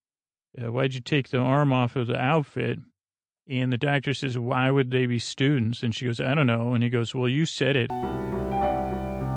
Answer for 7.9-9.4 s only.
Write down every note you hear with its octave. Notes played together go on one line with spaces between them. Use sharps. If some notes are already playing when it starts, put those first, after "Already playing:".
Already playing: B2 F#5 A5
C2
C2
G5
C2 D5 F#5
C2
C3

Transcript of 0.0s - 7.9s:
uh why'd you take the arm off of the outfit?" And the doctor says, why would they be students? And she goes, I don't know. And he goes, well, you said it.